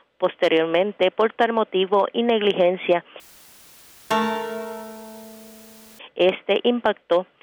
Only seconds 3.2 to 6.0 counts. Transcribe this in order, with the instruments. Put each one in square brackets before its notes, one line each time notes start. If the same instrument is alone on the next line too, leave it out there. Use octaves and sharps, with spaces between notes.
[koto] A3 A#4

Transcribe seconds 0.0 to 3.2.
Posteriormente, por tal motivo y negligencia,